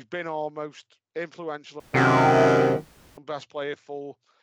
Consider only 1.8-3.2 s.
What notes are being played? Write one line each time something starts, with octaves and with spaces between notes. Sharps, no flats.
F#2 A2 C3 D#3